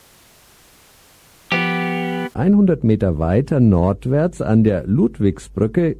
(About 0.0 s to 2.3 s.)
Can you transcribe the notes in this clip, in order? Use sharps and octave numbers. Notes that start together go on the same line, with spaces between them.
F3 B3 G4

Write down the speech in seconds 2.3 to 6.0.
100 Meter weiter nordwärts an der Ludwigsbrücke